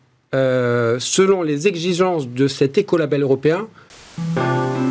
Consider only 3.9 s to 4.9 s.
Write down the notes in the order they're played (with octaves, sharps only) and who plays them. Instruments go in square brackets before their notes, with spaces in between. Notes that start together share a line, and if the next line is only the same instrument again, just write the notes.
[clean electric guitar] E3
[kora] C3 D4 [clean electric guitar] F4 C5 C#5
[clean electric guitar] C4 E4